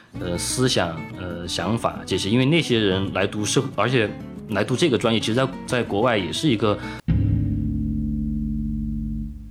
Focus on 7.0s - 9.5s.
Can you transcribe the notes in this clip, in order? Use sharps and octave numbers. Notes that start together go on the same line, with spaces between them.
G#1 D2